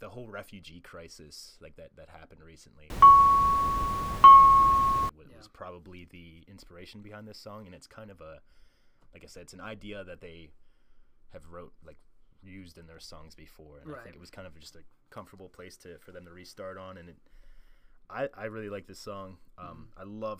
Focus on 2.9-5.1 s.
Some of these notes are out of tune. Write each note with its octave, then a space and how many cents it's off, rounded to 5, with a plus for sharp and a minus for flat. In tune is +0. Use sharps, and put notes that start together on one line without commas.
C#6 +5
C#6 -25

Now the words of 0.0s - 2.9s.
the whole refugee crisis like that that happened recently